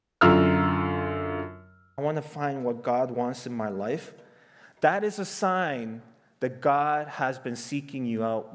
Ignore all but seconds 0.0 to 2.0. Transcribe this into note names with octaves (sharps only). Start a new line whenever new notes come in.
F#2 D3 F4 A#5 E6 F6